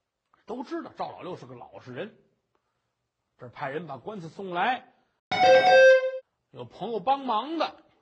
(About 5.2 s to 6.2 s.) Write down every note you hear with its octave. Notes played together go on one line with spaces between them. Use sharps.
F#5
C5
F#5
C5